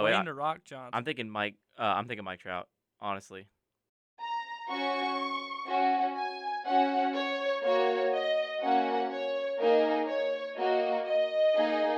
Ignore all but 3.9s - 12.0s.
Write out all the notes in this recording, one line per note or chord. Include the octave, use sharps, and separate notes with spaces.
A#5
C#4 F#4 C#6
C#4 F#4
G#5
C#4 F#4 F#5
C#5
A#3 F#4 C#5
D#5
A#3 C#4 F#4 F#5
C#5
A#3 D#4 G#4 A#4
C#5
A#3 F#4 D#5
D#5
A#3 D#4 G#4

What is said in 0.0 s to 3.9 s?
Dwayne I, the Rock Johnson. I'm thinking Mike. Uh, I'm thinking Mike Trout, honestly.